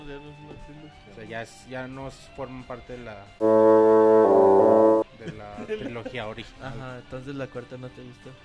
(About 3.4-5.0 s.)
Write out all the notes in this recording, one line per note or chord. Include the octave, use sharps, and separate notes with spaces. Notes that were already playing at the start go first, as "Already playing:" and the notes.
Already playing: A2
G2
A2